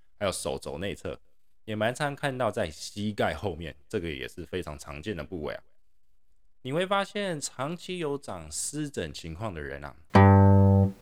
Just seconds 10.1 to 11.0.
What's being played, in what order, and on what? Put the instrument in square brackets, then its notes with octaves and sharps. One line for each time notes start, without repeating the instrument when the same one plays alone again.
[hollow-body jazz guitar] G2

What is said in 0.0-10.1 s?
还有手肘内侧，也蛮常看到在膝盖后面，这个也是非常常见的部位啊。你会发现，长期有长湿疹情况的人啊，